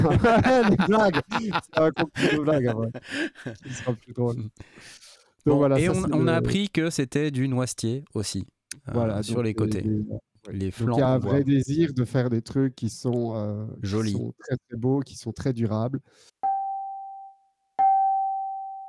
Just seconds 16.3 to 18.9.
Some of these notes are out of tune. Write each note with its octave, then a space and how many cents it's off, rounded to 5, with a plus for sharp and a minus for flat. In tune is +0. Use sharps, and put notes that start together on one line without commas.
G5 -5
G5 -15